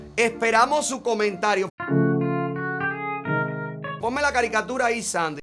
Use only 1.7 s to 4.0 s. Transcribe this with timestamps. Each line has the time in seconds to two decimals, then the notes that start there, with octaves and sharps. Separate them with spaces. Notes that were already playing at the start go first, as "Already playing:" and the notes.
1.80 F4
1.87 C#3 F3 A3 F#4
2.21 F4
2.56 F#4
2.81 G4
2.91 G#4
3.25 C3 D#3 G#3 A#4
3.48 A#4
3.84 C#5